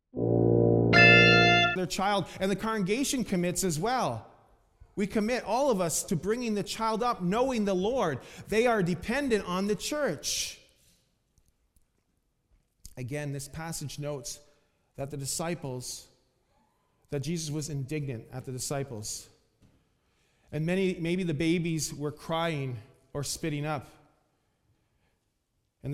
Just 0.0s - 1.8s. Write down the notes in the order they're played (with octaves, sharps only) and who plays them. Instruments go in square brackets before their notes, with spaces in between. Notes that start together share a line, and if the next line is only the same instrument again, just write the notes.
[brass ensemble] A#1 A#2 B3
[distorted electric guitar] F5 [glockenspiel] F6 A6 E7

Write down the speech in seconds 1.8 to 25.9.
their child. And the congregation commits as well. We commit, all of us, to bringing the child up, knowing the Lord. They are dependent on the church. Again, this passage notes that the disciples that Jesus was indignant at the disciples. And many, maybe the babies were crying or spitting up. And